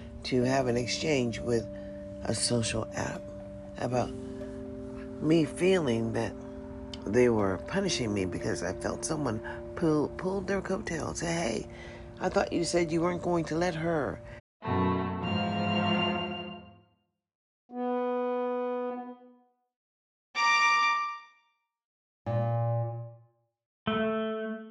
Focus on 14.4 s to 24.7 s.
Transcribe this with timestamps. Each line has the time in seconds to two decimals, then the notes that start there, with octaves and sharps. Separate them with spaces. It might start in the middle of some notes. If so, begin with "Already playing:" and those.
14.62 F#2 B2 A3 E4
15.20 E2 G#2 F3 F6
17.72 B3
20.35 A#5 D6
22.26 A#2
23.87 A3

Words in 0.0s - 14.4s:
to have an exchange with a social app about me feeling that they were punishing me because I felt someone pull, pulled their coattails. Hey, I thought you said you weren't going to let her.